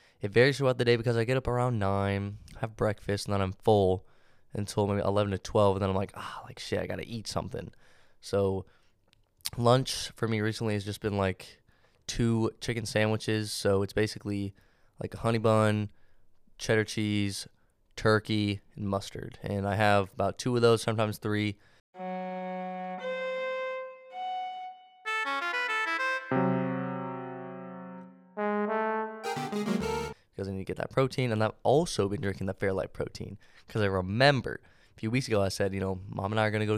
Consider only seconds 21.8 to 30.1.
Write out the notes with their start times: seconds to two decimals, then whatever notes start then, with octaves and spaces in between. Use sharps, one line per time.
21.97 F#3
23.00 C5
24.13 F#5
25.06 A4
25.26 C#4
25.41 F4
25.53 B4
25.69 A4
25.86 E4
25.99 C5
26.31 C3 F#3
28.37 G#3
28.68 A3
29.24 G#4 A#4 G5
29.36 B2 D3 G4
29.52 G#3 G#4
29.66 F#3 G#3 A#3
29.80 D2 A4 A#4